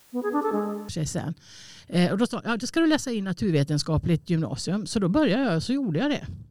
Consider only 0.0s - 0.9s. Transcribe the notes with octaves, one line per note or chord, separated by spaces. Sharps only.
B3
G#4
D4
A4
G#3